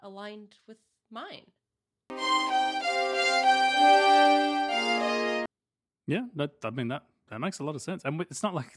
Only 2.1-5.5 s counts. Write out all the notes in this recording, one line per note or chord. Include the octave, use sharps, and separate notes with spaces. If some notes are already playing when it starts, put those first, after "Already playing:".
Already playing: C4 D#4 G4
C6
G5
C4 G4 F5
F5
G5
D4 G4
A#3 F4 G#4 F5
D#5